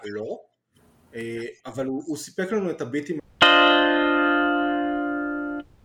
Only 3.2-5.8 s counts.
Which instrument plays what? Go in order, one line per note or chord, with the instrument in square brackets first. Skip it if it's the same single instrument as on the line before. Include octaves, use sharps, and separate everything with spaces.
[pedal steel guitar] D4 F4 C5 D#5